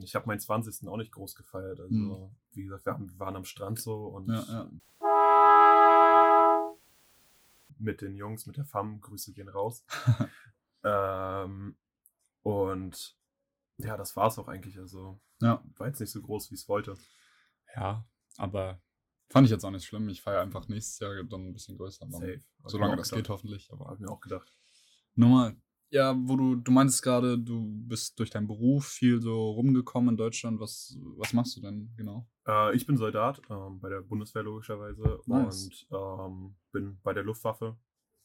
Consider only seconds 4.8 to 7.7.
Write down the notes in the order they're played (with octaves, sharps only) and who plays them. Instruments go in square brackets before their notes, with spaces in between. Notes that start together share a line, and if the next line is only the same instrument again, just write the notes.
[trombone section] E4 G#4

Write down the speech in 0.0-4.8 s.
Ich habe meinen 20. auch nicht groß gefeiert. Also, Mhm. wie gesagt, wir, haben, wir waren am Strand so und Ja, ja.